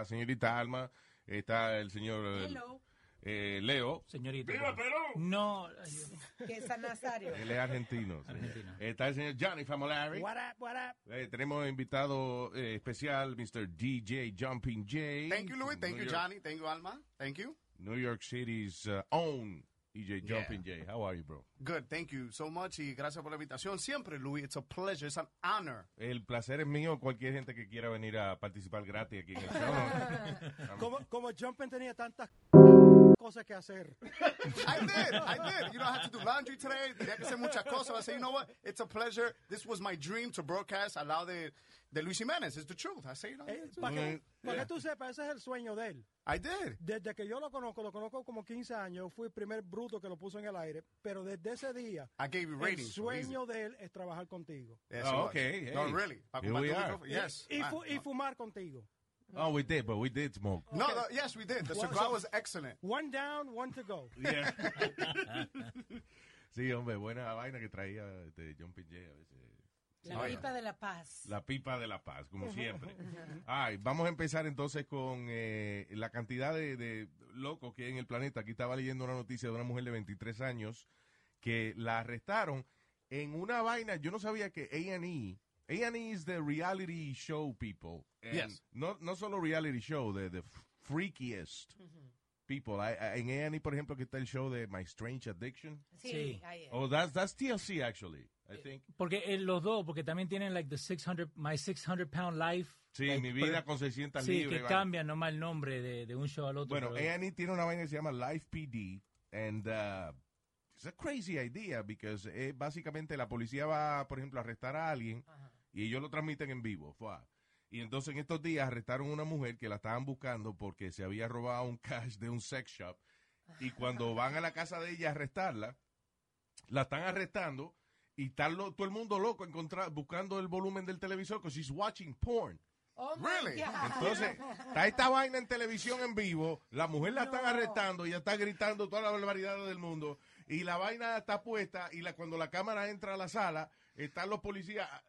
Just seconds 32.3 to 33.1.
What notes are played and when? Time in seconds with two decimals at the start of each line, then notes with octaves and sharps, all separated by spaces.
32.53 D#3 G3 C4 D#4 F#4